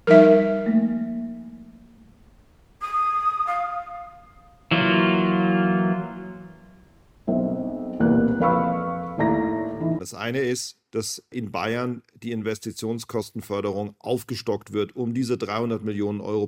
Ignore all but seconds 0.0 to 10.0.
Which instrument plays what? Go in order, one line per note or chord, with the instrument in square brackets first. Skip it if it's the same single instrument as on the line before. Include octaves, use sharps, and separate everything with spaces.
[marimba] F3 G3 D#4 [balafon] A#4 E5
[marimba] A3 A#3
[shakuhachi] D#6
F5
[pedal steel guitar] E3 F#3 A#3 F4
[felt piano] B1 C4 E5
E1 C2 A#2 A#3 B4 F#6
F2 B4 F5 B5 C#6 E6
D#2 A2 D5 A#5 A#6
E3 D#4